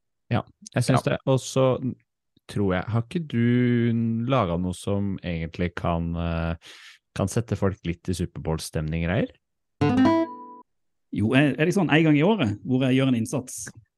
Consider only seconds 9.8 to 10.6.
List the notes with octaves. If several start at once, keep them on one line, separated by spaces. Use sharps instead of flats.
D3
B3
C4
E4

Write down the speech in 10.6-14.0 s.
Jo, er er det sånn en gang i året hvor jeg gjør en innsats